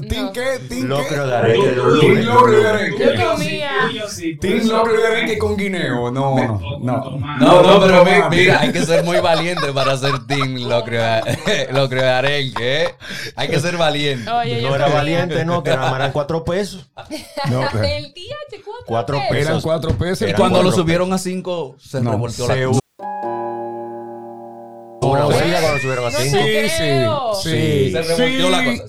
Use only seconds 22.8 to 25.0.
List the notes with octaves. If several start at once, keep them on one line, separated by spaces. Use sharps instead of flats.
G3 G#5
A#2 B5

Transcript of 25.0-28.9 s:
No, cuando subieron a cinco. Sí, creo. sí, Sí. Se revolteó la cosa.